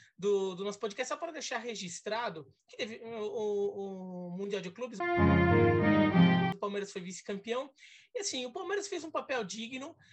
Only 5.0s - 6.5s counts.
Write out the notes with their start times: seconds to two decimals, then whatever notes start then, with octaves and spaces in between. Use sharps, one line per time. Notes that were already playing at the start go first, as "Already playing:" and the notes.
Already playing: F4
5.17 F2 C#3 F3 G#3
5.49 G#2 D#3 A#3
5.81 G#2 G3 A#3 D#4
6.13 C3 F3 G#3 G4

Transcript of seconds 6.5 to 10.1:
o Palmeiras foi vice-campeão, e assim, o Palmeiras fez um papel digno,